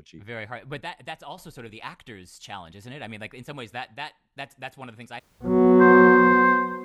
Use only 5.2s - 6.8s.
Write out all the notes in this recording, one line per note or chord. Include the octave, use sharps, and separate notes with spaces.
F#3 B3
C5